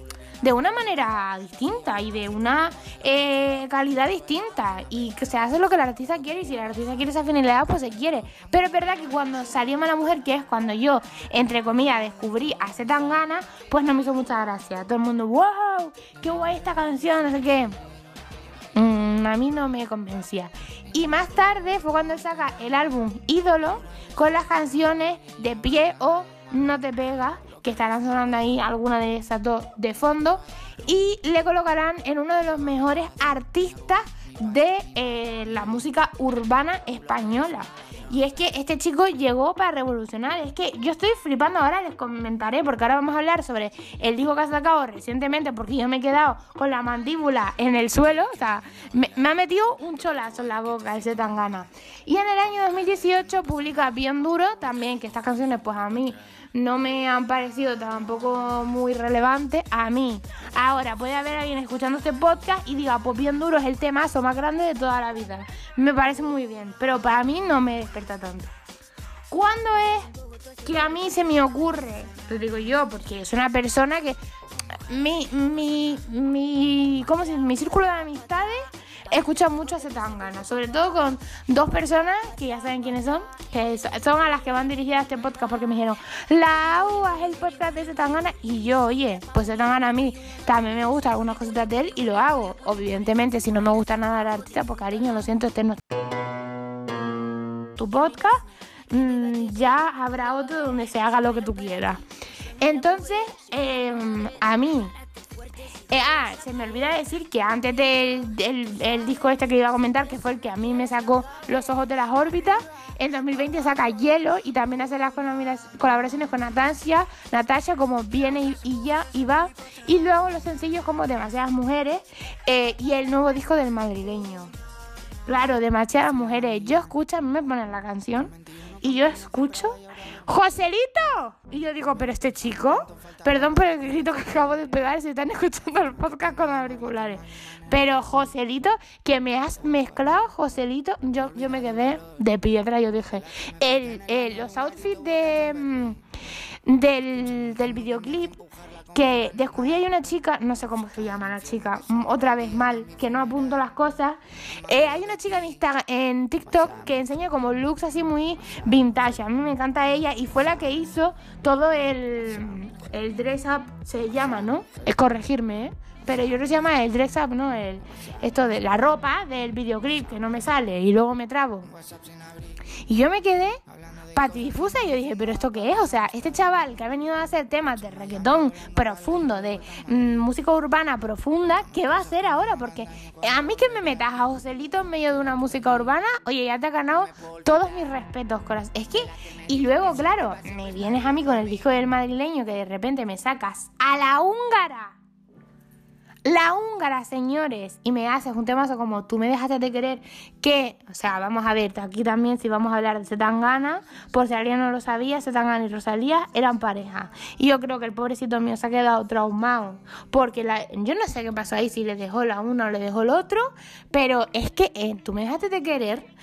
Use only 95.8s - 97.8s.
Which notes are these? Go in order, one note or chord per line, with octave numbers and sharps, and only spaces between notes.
B2 B3
B2 B3
A#2 A#3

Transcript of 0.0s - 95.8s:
de una manera distinta y de una eh, calidad distinta. Y que se hace lo que el artista quiere y si el artista quiere esa finalidad pues se quiere. Pero es verdad que cuando salió Mala Mujer que es cuando yo entre comillas descubrí a Zetangana pues no me hizo mucha gracia. Todo el mundo wow qué guay esta canción no sé qué. Mm, a mí no me convencía. Y más tarde fue cuando saca el álbum Ídolo con las canciones de pie o No te pega, que estarán sonando ahí alguna de esas dos de fondo. Y le colocarán en uno de los mejores artistas de eh, la música urbana española. Y es que este chico llegó para revolucionar. Es que yo estoy flipando ahora, les comentaré, porque ahora vamos a hablar sobre el disco que ha sacado recientemente, porque yo me he quedado con la mandíbula en el suelo. O sea, me, ha metido un cholazo en la boca ese tangana. Y en el año 2018 publica Bien Duro, también, que estas canciones, pues a mí no me han parecido tampoco muy relevantes a mí. Ahora, puede haber alguien escuchando este podcast y diga, pues bien duro es el temazo más grande de toda la vida. Me parece muy bien, pero para mí no me desperta tanto. ¿Cuándo es que a mí se me ocurre? Lo digo yo, porque soy una persona que... Mi, mi, mi, ¿cómo se dice? Mi círculo de amistades escucha mucho a Zetangana, sobre todo con dos personas que ya saben quiénes son, que son a las que van dirigidas este podcast porque me dijeron, la agua es el podcast de Zetangana y yo, oye, pues Zetangana a mí también me gusta algunas cositas de él y lo hago. Evidentemente, si no me gusta nada el artista, pues cariño, lo siento, este no es